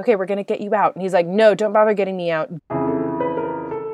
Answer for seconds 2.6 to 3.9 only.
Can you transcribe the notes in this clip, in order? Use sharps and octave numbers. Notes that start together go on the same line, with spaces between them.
F2 C#3 E3 G#4
A4
B4
A#4
A4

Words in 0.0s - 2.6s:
okay, we're going to get you out. And he's like, no, don't bother getting me out.